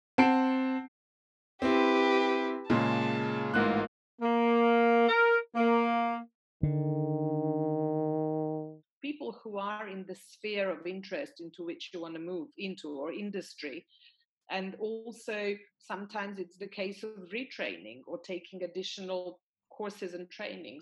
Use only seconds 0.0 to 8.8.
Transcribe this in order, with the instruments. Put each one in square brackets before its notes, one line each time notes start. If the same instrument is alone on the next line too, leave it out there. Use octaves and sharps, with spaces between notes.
[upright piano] C4 F#5 A5 C7 D7
[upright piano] C4 E4 [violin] G4 B4
[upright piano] A#2 C#3 G#3 [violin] A5
[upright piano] A1 G#2 F#6 [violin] A#3 F4
[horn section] A#3
A#4
A#3
[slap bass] D3 [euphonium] D#3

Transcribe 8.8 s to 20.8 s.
people who are in the sphere of interest into which you want to move into or industry. And also, sometimes it's the case of retraining or taking additional courses and training.